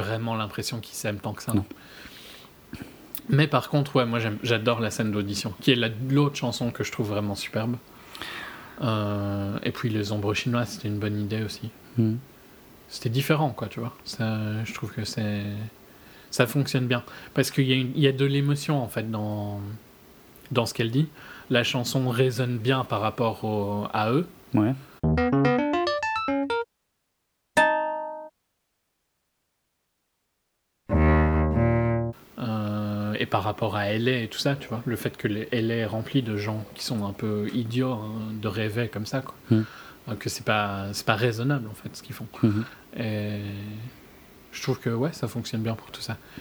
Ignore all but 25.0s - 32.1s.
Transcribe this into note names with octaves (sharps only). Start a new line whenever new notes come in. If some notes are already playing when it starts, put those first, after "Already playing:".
D#2
B3
C#3
B3
D4
F4
D5
A5
E6
C#4
A#4
D#4 A5
D#2
A#2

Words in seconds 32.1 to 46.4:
euh, et par rapport à LA et tout ça, tu vois. Le fait que LA est rempli de gens qui sont un peu idiots hein, de rêver comme ça, quoi. Mhm. Euh, que c'est pas c'est pas raisonnable en fait ce qu'ils font. Mhm. Et je trouve que ouais, ça fonctionne bien pour tout ça.